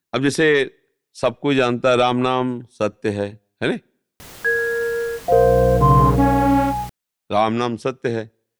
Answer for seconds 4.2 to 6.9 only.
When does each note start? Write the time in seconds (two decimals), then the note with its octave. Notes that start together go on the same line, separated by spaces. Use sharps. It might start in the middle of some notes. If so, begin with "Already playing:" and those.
4.45 A#4 G#6
5.28 B1 A#4 C5 F5
5.81 C#3 C6
6.18 C#4 G#5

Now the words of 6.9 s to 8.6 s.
राम नाम सत्य है।